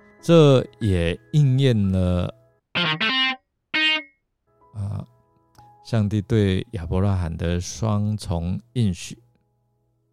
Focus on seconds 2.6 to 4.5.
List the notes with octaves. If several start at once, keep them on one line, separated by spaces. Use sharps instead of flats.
F3
D#3
A3
C4
D#4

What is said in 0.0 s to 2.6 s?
这也应验了